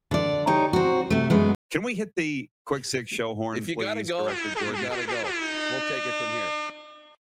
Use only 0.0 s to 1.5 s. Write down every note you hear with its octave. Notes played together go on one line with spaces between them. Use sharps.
D3 D5
D#4 G4 C#5
C4 F#4
C3 A3
F#2 G#3 B3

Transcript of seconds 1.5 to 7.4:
Can we hit the quick six show horn? If you please, gotta go, you gotta go. We'll take it from here.